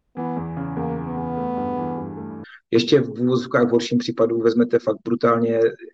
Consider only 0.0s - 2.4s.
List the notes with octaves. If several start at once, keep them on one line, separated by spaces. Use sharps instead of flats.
E3 B3
E2
C#3
E2 A#3
E3
B3
E2
A3
G2
E3
G2
A3